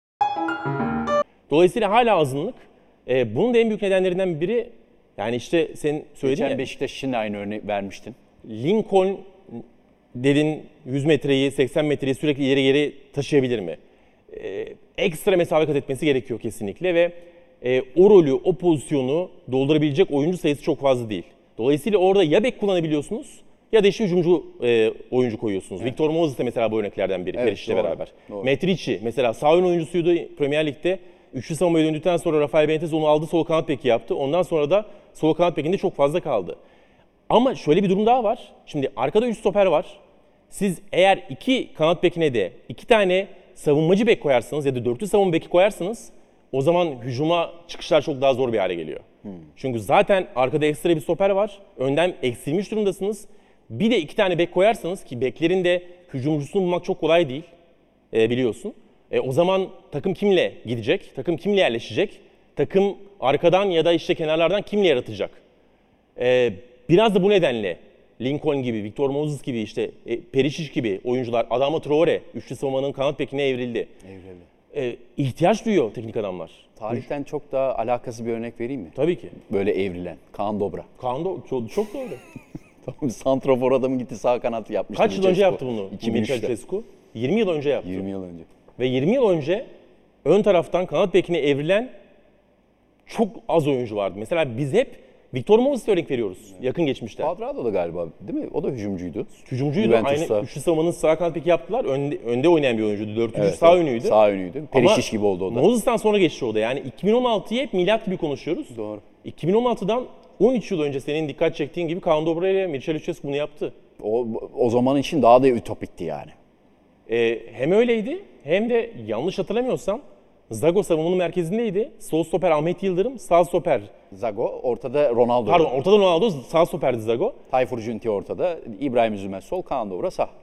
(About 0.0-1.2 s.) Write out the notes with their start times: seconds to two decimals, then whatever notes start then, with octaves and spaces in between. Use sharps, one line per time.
0.21 G#5
0.36 E4
0.48 F6
0.65 C#3
0.80 D#2
1.07 D5